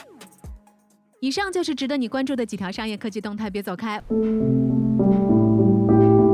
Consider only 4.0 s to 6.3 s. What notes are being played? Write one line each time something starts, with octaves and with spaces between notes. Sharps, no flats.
A3 A4
C3
A3
G3
A2
G3
A2 G4
A2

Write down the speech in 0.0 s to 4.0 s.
以上就是值得你关注的几条商业科技动态，别走开。